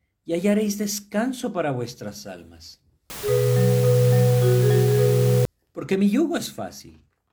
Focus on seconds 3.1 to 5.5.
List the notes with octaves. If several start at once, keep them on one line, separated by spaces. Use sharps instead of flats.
G#4
B2 B4
F#3
B2 B4
F#3
B2 F#4
G#4
F#3 F#4
G#4
B2 B4
F#3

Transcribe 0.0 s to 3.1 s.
y hallaréis descanso para vuestras almas,